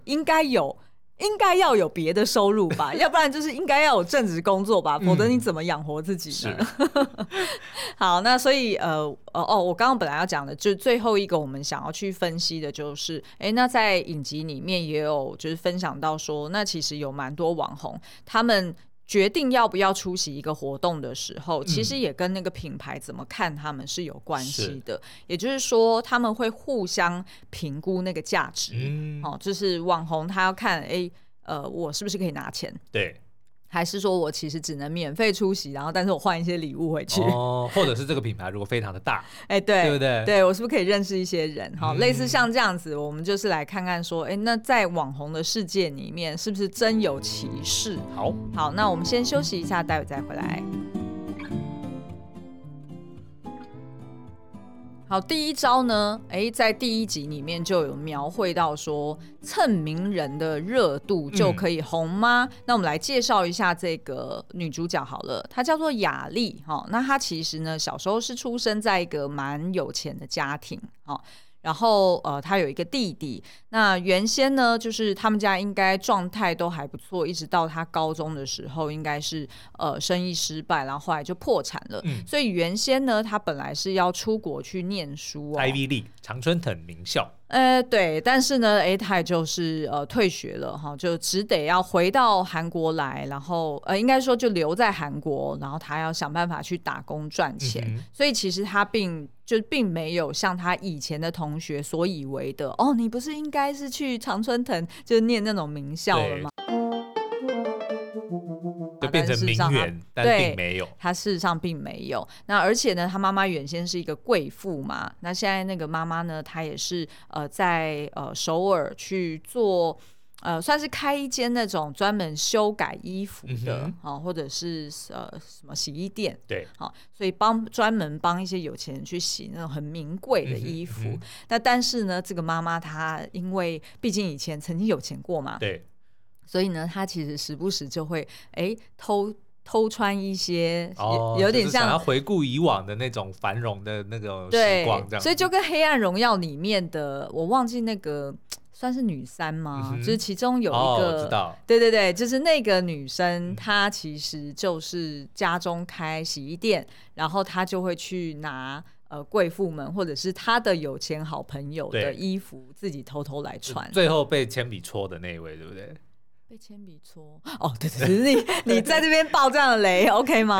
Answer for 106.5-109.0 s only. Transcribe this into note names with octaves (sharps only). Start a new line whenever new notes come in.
G4
A#3 F4
G4
A4
A#4
C4
C5
A#3
A3 D5
E5
A3 D5
A3
F3
E3
F3
E3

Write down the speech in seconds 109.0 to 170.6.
就变成名媛，但并没有，他事实上并没有。那而且呢，他妈妈原先是一个贵妇嘛，那现在那个妈妈呢，她也是呃在呃首尔去做。呃，算是开一间那种专门修改衣服的啊、嗯，或者是呃什么洗衣店，对，好，所以帮专门帮一些有钱人去洗那种很名贵的衣服。那、但是呢，这个妈妈她因为毕竟以前曾经有钱过嘛，对，所以呢，她其实时不时就会哎偷偷穿一些，哦、有点像、想要回顾以往的那种繁荣的那种时光，这样，所以就跟《黑暗荣耀》里面的我忘记那个。算是女三吗、嗯？就是其中有一个，哦、对对对，就是那个女生、嗯，她其实就是家中开洗衣店，然后她就会去拿呃贵妇们或者是她的有钱好朋友的衣服，自己偷偷来穿，最后被铅笔戳的那一位，对不对？被铅笔戳哦，对对对，你 你在这边爆这样的雷，OK 吗？